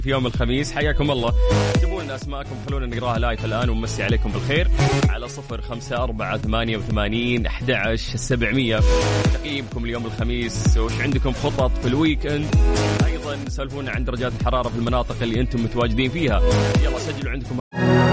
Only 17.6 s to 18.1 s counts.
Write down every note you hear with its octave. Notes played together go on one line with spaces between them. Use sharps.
E2 B2 F#3 G#5 A#5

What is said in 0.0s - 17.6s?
في يوم الخميس؟ حياكم الله. لنا أسماءكم خلونا نقراها live الآن ونمسي عليكم بالخير. على صفر خمسة أربعة ثمانية وثمانين أحد سبعمية. تقييمكم اليوم الخميس وش عندكم خطط في ال weekend أيضا سالفونا عن درجات الحرارة في المناطق اللي أنتم متواجدين فيها. يلا سجلوا عندكم